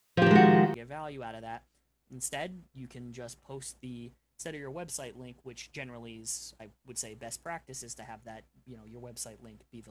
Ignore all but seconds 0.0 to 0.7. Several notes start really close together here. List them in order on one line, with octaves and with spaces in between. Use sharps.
F3 G4 D#3 G#3 F#4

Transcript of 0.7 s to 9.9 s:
get value out of that instead you can just post the instead of your website link which generally is i would say best practice is to have that you know your website link be the